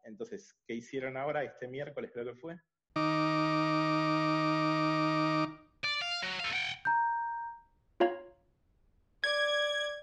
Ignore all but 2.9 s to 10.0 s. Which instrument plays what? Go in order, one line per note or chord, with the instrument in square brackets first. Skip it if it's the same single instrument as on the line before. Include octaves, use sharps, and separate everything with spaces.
[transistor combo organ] D#3 D#4 D6
[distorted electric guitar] D5
F5
F#3
A4 F5
F#5 G5
[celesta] A#5 G6
[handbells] F4 C#5 F5 A#5 G#6
[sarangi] D5 [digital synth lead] G#6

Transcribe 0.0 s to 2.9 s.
Entonces, ¿qué hicieron ahora? Este miércoles creo que fue,